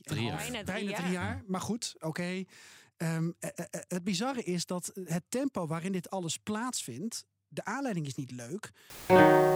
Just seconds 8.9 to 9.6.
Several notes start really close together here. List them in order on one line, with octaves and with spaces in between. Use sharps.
F#3 F#4 D#4 D#3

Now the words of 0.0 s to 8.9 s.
Drie jaar. Bijna drie Bijna jaar. drie jaar. Maar goed, oké. Ehm, eh, eh, eh, het bizarre is dat het tempo waarin dit alles plaatsvindt... De aanleiding is niet leuk.